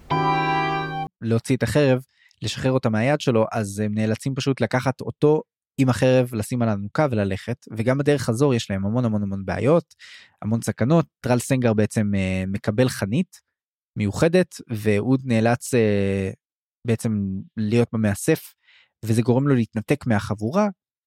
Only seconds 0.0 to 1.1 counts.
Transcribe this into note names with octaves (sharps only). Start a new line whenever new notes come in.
D#3 C#4 E4 F#4 G4 G5 B5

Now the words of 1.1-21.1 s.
להוציא את החרב לשחרר אותה מהיד שלו אז הם נאלצים פשוט לקחת אותו עם החרב לשים על הנוקה וללכת. וגם בדרך חזור יש להם המון המון המון בעיות המון סכנות. טרל סנגר בעצם אה, מקבל חנית מיוחדת והוא נאלץ אה, בעצם להיות במאסף וזה גורם לו להתנתק מהחבורה